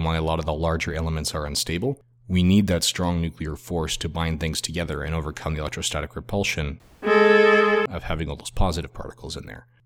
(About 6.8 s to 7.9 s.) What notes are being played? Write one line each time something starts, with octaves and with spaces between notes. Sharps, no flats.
G#3 A4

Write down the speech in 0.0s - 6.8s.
and why a lot of the larger elements are unstable. We need that strong nuclear force to bind things together and overcome the electrostatic repulsion